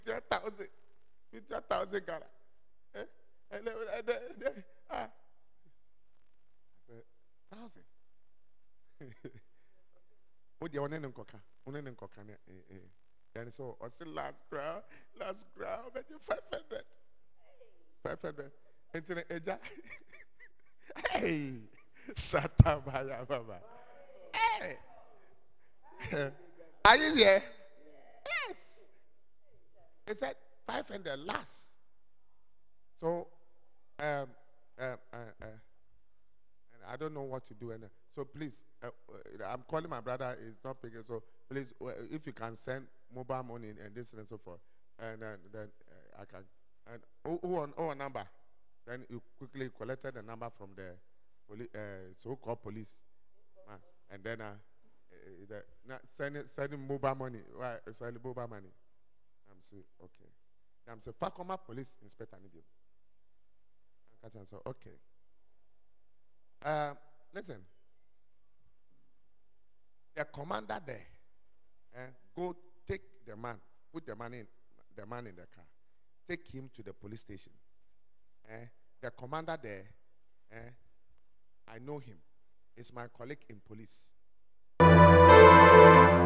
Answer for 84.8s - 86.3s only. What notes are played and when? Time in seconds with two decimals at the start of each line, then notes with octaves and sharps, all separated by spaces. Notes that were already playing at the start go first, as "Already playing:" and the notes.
Already playing: F2 E3 B4 D5
85.28 A4 C5
85.95 F2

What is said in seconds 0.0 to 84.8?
Two thousand, two thousand Ghana. Eh, and then, and then, and then, ah, I said, thousand. wo deɛ ɔne ne nkɔka ɔne ne nkɔka ne ɛɛ ɛɛ Then so I said last crowd, last crowd, but you five hundred. Five hundred. Into the edge. Hey, shut up, Baba. Hey. Are you there? He said 500 last. So, um, um, uh, uh, I don't know what to do. And uh, so please, uh, uh, I'm calling my brother. He's not picking. So please, uh, if you can send mobile money and this and so forth, and uh, then uh, I can. And who, who on on number? Then you quickly collected the number from the poli- uh, so-called police, and then uh, uh, the, now send send mobile money. Why send mobile money? I'm saying okay. I'm saying Fakoma police inspector Nibium. And so okay. Uh, listen. The commander there, eh, go take the man, put the man in the man in the car, take him to the police station. Eh, the commander there, eh, I know him. He's my colleague in police.